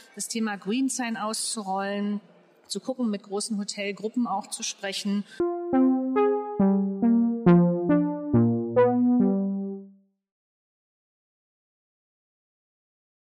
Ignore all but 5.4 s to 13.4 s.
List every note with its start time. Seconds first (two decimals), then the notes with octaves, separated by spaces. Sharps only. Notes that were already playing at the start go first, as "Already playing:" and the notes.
Already playing: F4
5.73 C4
6.16 G#4
6.59 G3
7.02 A#3
7.46 F3
7.89 D4
8.34 A#2
8.76 B3
9.20 G3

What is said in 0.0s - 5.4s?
das Thema Green Sign auszurollen zu gucken, mit großen Hotelgruppen auch zu sprechen.